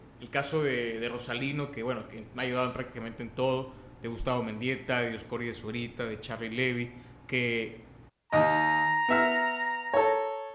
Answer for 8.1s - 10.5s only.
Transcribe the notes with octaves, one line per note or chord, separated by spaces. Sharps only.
D#2 D#5 A#5
B3 E5 F6
A4 C#5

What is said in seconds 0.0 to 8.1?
el caso de, de, Rosalino, que bueno, que me ha ayudado prácticamente en todo, de Gustavo Mendieta, de Oscori de Zurita, de Charlie Levy, que,